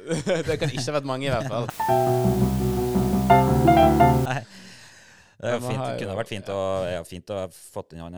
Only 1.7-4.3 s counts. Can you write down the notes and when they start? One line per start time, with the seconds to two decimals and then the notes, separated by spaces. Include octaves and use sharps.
1.80 A5
1.88 B2 E5 G5
2.07 B2
2.24 C2
2.41 C2
2.59 B2
2.77 B2
2.95 C2
3.13 C2
3.30 C3 F5 A5
3.47 D2
3.65 E3 F5
3.77 E5 G5
3.82 D2
4.00 C3 F5 A5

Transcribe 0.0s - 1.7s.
eh, det kan ikke ha vært mange, i hvert fall.